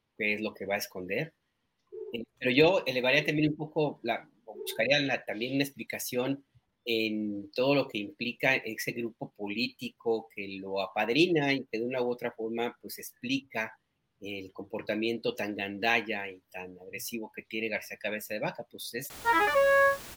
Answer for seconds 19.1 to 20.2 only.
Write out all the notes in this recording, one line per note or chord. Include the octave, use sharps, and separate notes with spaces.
A#4
E4
G#4
D5
C#5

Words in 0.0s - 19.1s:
es lo que va a esconder. Pero yo elevaría también un poco, la, buscaría también una explicación en todo lo que implica ese grupo político que lo apadrina y que de una u otra forma pues explica el comportamiento tan gandalla y tan agresivo que tiene García Cabeza de Vaca, pues es,